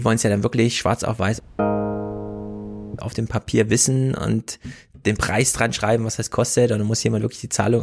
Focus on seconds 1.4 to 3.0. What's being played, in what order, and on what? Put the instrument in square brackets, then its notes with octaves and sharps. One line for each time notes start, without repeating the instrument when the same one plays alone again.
[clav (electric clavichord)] G#2 A#4 D#5 F5